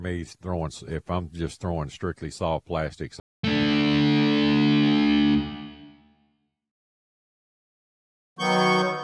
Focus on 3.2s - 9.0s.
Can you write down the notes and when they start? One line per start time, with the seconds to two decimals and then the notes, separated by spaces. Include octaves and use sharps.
3.44 A3 D4
8.39 D#3 F#3 B3 C#6 G6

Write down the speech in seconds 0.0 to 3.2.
me throwing if I'm just throwing strictly soft plastics,